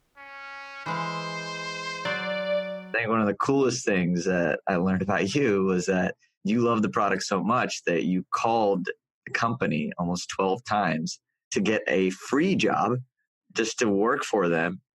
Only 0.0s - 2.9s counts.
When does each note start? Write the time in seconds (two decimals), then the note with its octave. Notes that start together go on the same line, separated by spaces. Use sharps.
0.18 C#4
0.86 E3 G#3 C5 F5
2.05 F#3 D5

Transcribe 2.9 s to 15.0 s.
I think one of the coolest things that I learned about you was that you love the product so much that you called the company almost 12 times to get a free job just to work for them.